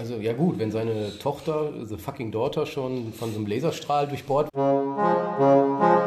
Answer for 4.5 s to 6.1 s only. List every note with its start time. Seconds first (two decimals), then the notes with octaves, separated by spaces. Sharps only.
4.56 C#3
4.97 G#3
5.02 F3
5.39 C#3
5.79 F3 G#3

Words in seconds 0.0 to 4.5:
Also ja gut, wenn seine Tochter, the fucking Daughter, schon von so einem Laserstrahl durchbohrt